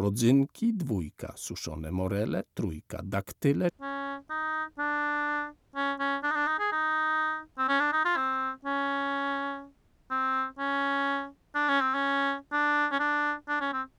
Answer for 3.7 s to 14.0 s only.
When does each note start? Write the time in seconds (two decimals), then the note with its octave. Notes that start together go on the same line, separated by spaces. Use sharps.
3.82 C#4
4.30 D#4
4.79 D4
5.76 C#4
6.00 C#4
6.23 D4
6.31 D#4
6.36 D4
6.47 D#4
6.59 G#4
6.72 D#4
7.59 C4
7.68 C#4
7.80 D4
7.93 D#4
8.05 F4
8.17 C4
8.65 C#4
10.11 C4
10.59 C#4
11.55 D4
11.69 C#4
11.81 C4
11.95 C#4
12.53 D4
12.92 C#4
13.00 D4
13.48 D4
13.61 C#4
13.73 C4